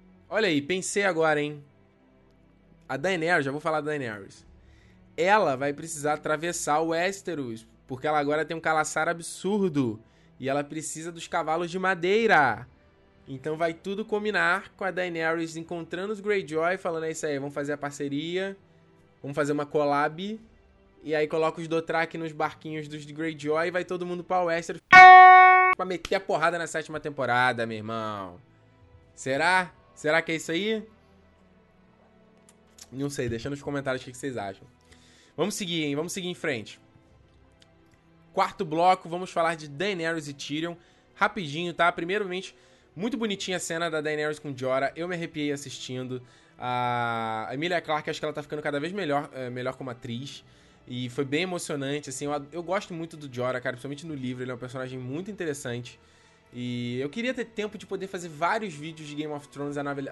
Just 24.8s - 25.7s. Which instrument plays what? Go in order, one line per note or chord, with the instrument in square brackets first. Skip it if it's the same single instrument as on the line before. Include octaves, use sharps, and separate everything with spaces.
[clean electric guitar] F#4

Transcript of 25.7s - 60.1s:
pra meter a porrada na sétima temporada, meu irmão. Será? Será que é isso aí? Não sei, deixa nos comentários o que vocês acham. Vamos seguir, hein? Vamos seguir em frente. Quarto bloco, vamos falar de Daenerys e Tyrion rapidinho, tá? Primeiramente, muito bonitinha a cena da Daenerys com Jorah. Eu me arrepiei assistindo. A Emilia Clarke, acho que ela tá ficando cada vez melhor, é, melhor como atriz. E foi bem emocionante, assim. Eu, eu gosto muito do Jorah, cara, principalmente no livro. Ele é um personagem muito interessante. E eu queria ter tempo de poder fazer vários vídeos de Game of Thrones